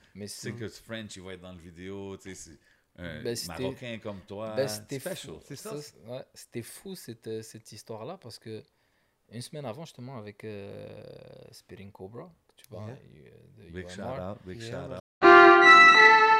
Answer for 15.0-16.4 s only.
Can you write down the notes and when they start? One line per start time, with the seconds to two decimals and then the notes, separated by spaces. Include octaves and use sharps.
15.23 F4 G4
15.63 E6 B6
15.98 A4